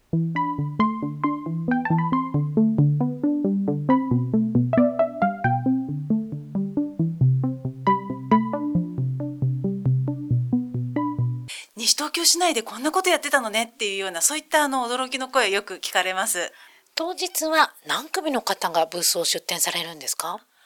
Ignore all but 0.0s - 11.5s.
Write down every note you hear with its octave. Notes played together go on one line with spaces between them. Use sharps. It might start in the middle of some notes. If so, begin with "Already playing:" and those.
E3
D4 B5
D3
A3 C6
D3
D4 C6
E3
B3 G5
E3 A5
B5
C4 C6
D3
A3
D3
B3
D4
G3
D3
C4 B5
B2
A3
B2
E5
B3 D5
D4 E5
G3 F5
B2 G5
C4
D3
A3
D3
G3
D4
E3
C3
C4
C3
G3 B5
C3
A3 B5
D4
F3
C3
D4
C3
G3
C3
D4
B2
B3
B2
D4 B5
B2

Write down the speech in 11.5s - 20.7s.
西東京市内でこんなことやってたのねっていうような、そういったあの驚きの声をよく聞かれます。当日は何組の方がブースを出展されるんですか？